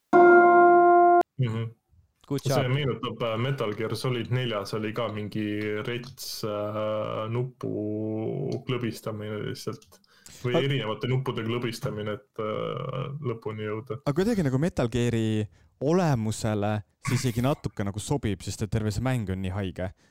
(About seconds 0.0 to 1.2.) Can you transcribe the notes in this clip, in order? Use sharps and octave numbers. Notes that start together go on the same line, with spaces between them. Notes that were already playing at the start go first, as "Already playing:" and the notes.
F4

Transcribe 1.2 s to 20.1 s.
mm. -hmm. See meenutab äh, Metal Gear Solid neljas oli ka mingi rets äh, nupu klõbistamine lihtsalt või Aga- erinevate nuppude klõbistamine, et äh, lõpuni jõuda. aga kuidagi nagu Metal Gear'i olemusele see isegi natuke nagu sobib, sest et terve see mäng on nii haige,